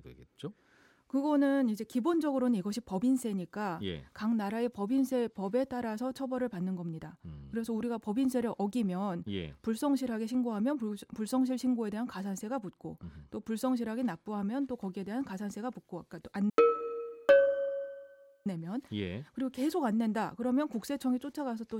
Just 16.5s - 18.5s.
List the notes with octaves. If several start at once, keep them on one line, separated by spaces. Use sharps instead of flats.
A#4
C#5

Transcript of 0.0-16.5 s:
되겠죠? 그거는 이제 기본적으로는 이것이 법인세니까 예. 각 나라의 법인세 법에 따라서 처벌을 받는 겁니다. 음, 그래서 우리가 법인세를 어기면 예. 불성실하게 신고하면 불, 불성실 신고에 대한 가산세가 붙고 음흠. 또 불성실하게 납부하면 또 거기에 대한 가산세가 붙고 아까 또안